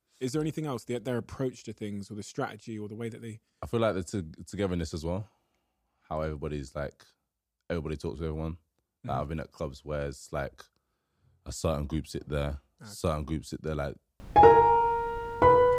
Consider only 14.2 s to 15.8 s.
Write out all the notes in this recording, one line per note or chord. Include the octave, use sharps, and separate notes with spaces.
G#5
A#4 A#5
B4 B5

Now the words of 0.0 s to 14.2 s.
Is there anything else, their, their approach to things or the strategy or the way that they. I feel like the to- togetherness as well. How everybody's like, everybody talks to everyone. Like, I've been at clubs where it's like a certain group sit there, certain group sit there, like